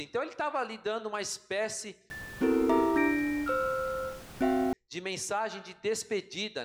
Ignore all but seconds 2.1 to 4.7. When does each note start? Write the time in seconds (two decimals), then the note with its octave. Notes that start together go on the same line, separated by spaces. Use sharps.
2.11 A6
2.41 B3 C4 E4 F#4 A4 A#4
2.69 E4 G4 E5 A#5 D6
2.96 D4 A#6 D7
3.46 C5 E6 F6
4.41 C4 F#4 E5 F5 G5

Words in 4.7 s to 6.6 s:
de mensagem de despedida,